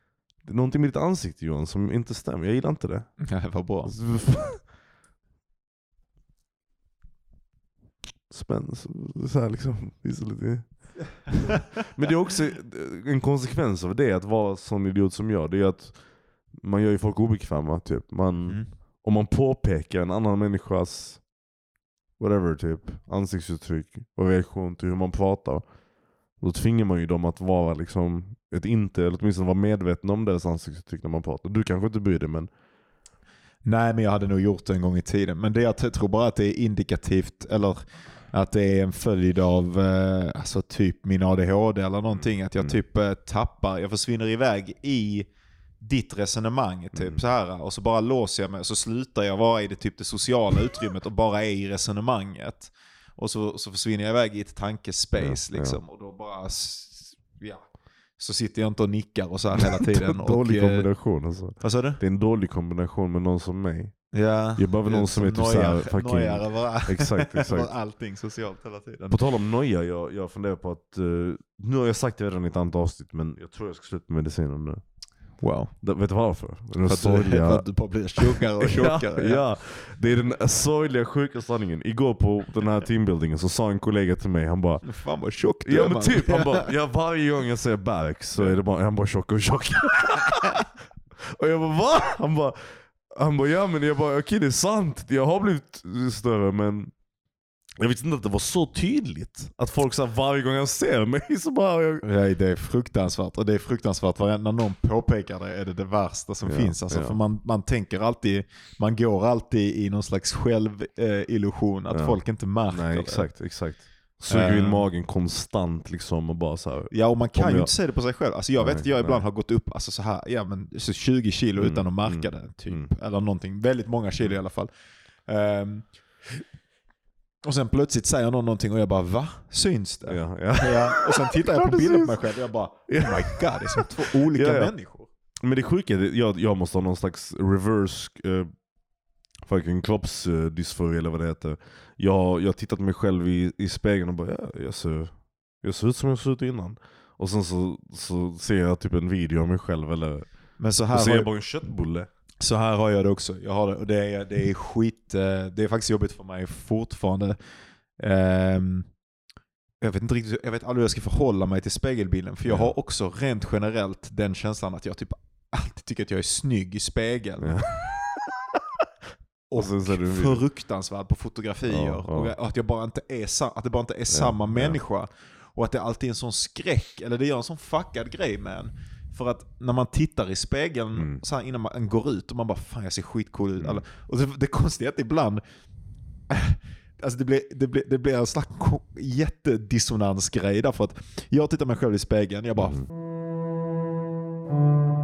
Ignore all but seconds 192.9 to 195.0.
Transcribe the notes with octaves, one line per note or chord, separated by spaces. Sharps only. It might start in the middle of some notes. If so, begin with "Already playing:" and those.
Already playing: E3
D3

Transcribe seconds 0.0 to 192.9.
Det är någonting med ditt ansikte Johan som inte stämmer, jag gillar inte det. Ja, det var bra. Spänn, så, så här liksom, visa lite. Men det är också en konsekvens av det, att vara sån idiot som jag. Det är att man gör ju folk obekväma. Typ. Man, Mm. Om man påpekar en annan människas whatever typ, ansiktsuttryck och reaktion till hur man pratar. Då tvingar man ju dem att vara liksom ett inte, eller åtminstone vara medveten om deras ansiktsuttryck när man pratar. Du kanske inte bryr dig men Nej, men jag hade nog gjort det en gång i tiden. Men det jag tror bara att det är indikativt, eller att det är en följd av eh, alltså typ min ADHD eller någonting. Att jag Mm. typ eh, tappar, jag försvinner iväg i ditt resonemang. Typ Mm. så här Och så bara låser jag mig och så slutar jag vara i det, typ det sociala utrymmet och bara är i resonemanget. Och så, så försvinner jag iväg i ett tankespace Ja, liksom. Och då bara, ja. Så sitter jag inte och nickar och så här hela tiden. och, dålig eh, kombination alltså. Vad sa du? Det är en dålig kombination med någon som mig. Ja, Jag behöver någon som är typ såhär fucking- nojar över, Exakt, exakt. allting socialt hela tiden. På tal om noja, jag, jag funderar på att, eh, nu har jag sagt det redan i ett antal avsnitt men jag tror jag ska sluta med medicinen nu. Wow. Det, vet du varför? Den För att, du, sorgliga... för att du bara blir tjockare och tjockare. ja, ja, det är den sorgliga sjuka sanningen. Igår på den här teambuildingen så sa en kollega till mig, han bara Fan vad tjock du Ja är, men man. typ, han bara, ja, varje gång jag säger Barracks så är det bara, han bara tjockare och tjockare. och jag bara va? Han bara, han bara ja men jag bara okej det är sant, jag har blivit större men jag visste inte att det var så tydligt. Att folk så här, varje gång jag ser mig så bara, jag, Ja, det är fruktansvärt. Och det är fruktansvärt när någon påpekar det är det det värsta som Ja, finns. Alltså, ja. För man, man tänker alltid, man går alltid i någon slags självillusion att Ja. folk inte märker nej det. exakt, exakt. Suger in Eh. magen konstant liksom och bara så här. Ja och man kan ju jag- inte se det på sig själv. Alltså jag vet Nej, att jag ibland nej. har gått upp alltså så här, ja, men, så 20 kilo Mm, utan att märka mm, det. Typ. mm. Eller någonting. Väldigt många kilo i alla fall. Ehm, och sen plötsligt säger någon någonting och jag bara va? Syns det? Ja, ja. Ja, och sen tittar jag Ja, på bilder på mig själv och jag bara oh my god, det är som två olika Ja, ja. människor. Men det sjuka är att jag, jag måste ha någon slags reverse uh, fucking kroppsdysfori eller vad det heter. Jag, jag har tittat mig själv i, i spegeln och bara ja, jag, ser, jag ser ut som jag såg ut innan. Och sen så, så ser jag typ en video av mig själv eller Men så och här, ser har jag jag, bara en köttbulle. Så här har jag det också. Jag har det, och det, är, det är skit, eh, det är faktiskt jobbigt för mig fortfarande. Ehm, jag vet inte riktigt, jag vet aldrig hur jag ska förhålla mig till spegelbilden. För jag Ja. har också rent generellt den känslan att jag typ alltid tycker att jag är snygg i spegeln. Ja. Och video. fruktansvärd på fotografier. Ja, ja. Och att, jag bara inte är att det bara inte är samma människa. Och att det alltid är en sån skräck, eller det gör en sån fuckad grej med en. För att när man tittar i spegeln Mm. så innan man går ut och man bara fan jag ser skitcool ut. Mm. Och det, det konstiga är att ibland, alltså det blir, det blir, det blir en slags jättedissonansgrej därför att jag tittar mig själv i spegeln, jag bara Mm.